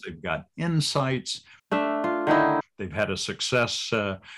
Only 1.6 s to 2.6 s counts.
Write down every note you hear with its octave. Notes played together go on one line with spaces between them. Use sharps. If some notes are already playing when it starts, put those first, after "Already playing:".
A3 D4 E5
F4
D3 D#3 D#4 E4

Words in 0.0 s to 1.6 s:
They've got insights.